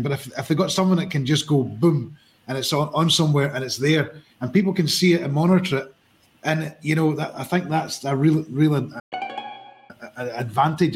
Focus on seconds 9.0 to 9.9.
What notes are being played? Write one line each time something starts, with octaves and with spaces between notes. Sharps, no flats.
F#5
G5
C#5
G#5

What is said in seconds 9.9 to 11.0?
advantage.